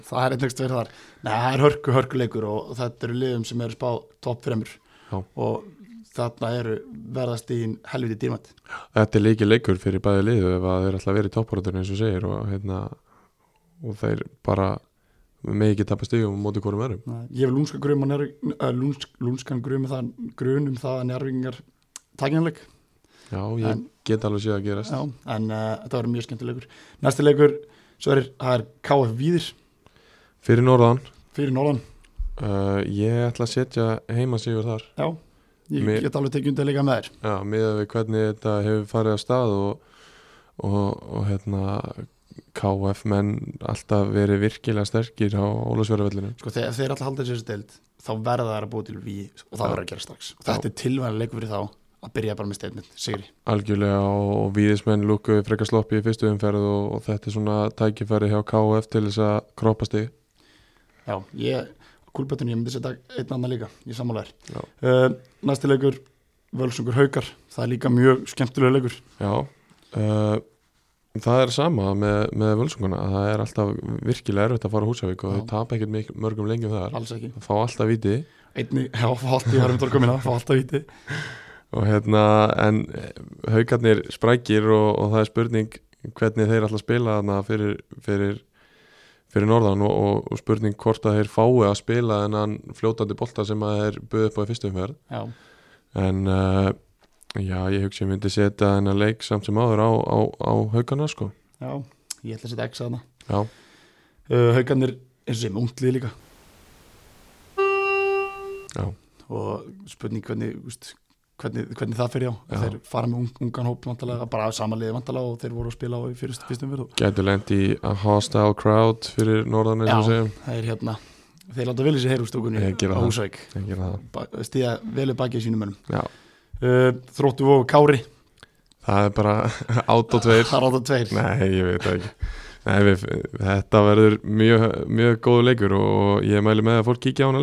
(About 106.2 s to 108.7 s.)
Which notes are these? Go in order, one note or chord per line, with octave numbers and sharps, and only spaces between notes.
G4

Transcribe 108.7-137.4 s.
Já, og spurning hvernig, úst, hvernig, hvernig það fyrir á Já. þeir fara með ung, ungan hóp vantalega, bara samanliði vantalega og þeir voru að spila á í fyrst, fyrstum verð Gætu lent í a hostile crowd fyrir norðan eins og Já. segjum. það er hérna. Þeir láta vel í sig heyr úr stúkunni. Þeir gera á það. stíða velu bakið sínum mönnum. Já, uh, þróttu og Kári. Það er bara át og tveir. Það er átta tveir. Nei, ég veit ekki. Nei, við, þetta verður mjög, mjög góðu leikur og ég mæli með að fólk kíkja á hana